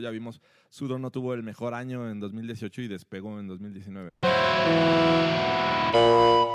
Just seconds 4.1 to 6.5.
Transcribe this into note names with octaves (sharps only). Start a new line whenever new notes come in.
F#3 E4 C5
E3
A#2 B5